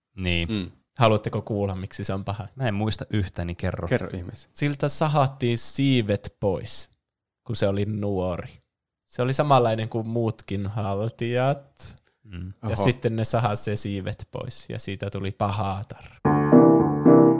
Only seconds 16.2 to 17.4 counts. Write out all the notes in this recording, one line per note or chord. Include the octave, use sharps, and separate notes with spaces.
D2
C3 E3 A#3 D4
D2
C3 E3 A#3 D4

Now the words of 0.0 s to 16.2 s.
Niin. Mm. Haluatteko kuulla, miksi se on paha? Mä en muista yhtään, niin kerro. Kerro ihmeessä. Siltä sahattiin siivet pois, kun se oli nuori. Se oli samanlainen kuin muutkin haltijat. Mm. Ja Oho. sitten ne sahasi se siivet pois, ja siitä tuli pahatar.